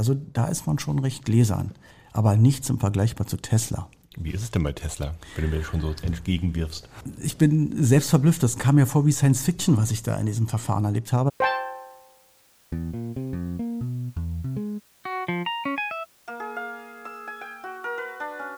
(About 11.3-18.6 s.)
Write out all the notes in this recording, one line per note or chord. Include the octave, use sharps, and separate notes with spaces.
C5 G5 A5
E2
A#2
C3
F2
A#3
B2
E2
C3
G#3
F#4
F3
A#5
C#4
G#5
E5
A#3
G#4
F5
E6
G#5
G5
F#4
A#4
B4
D4
C#4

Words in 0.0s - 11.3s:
Also da ist man schon recht gläsern, aber nichts im Vergleichbar zu Tesla. Wie ist es denn bei Tesla, wenn du mir schon so entgegenwirfst? Ich bin selbst verblüfft. Das kam mir vor wie Science Fiction, was ich da in diesem Verfahren erlebt habe.